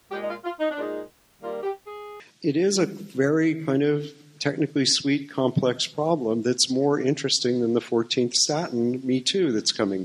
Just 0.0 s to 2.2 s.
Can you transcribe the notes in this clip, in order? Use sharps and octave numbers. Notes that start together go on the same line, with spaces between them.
A#2 G#3 G4
D#4
F4
F4
D#4
D4
A#2 G#3 D#4
D#3 G3 A#3 F4
G4
G#4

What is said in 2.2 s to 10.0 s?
it is a very kind of technically sweet, complex problem that's more interesting than the 14th statin, Me Too, that's coming